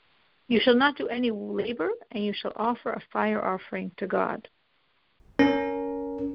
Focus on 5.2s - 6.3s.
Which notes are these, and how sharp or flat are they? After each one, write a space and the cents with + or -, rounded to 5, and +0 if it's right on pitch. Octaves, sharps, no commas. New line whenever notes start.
C#4 +15 A#4 +0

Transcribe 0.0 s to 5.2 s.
You shall not do any labor, and you shall offer a fire offering to God.